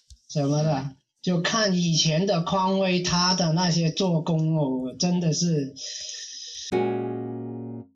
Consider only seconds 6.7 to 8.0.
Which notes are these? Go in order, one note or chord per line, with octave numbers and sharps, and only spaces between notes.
A#2 G#3 C#4 F#4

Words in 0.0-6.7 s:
什么的，就看以前的匡威他的那些做工哦，真的是